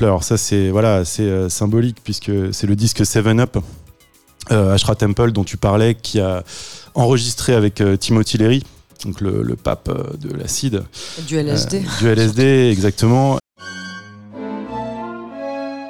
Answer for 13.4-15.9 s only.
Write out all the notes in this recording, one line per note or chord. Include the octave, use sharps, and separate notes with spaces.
F#2 C#6 F#6 G6
G#2
G#3 A3 C4 D4 E4
B1 A#3 E5 A5
F4
C#4 E5 G#5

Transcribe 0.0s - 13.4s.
alors ça c'est voilà euh, symbolique puisque c'est le disque Seven Up. Euh, Ashra Temple dont tu parlais qui a enregistré avec euh, Timothy Leary donc le, le pape euh, de l'acide. Du LSD du LSD exactement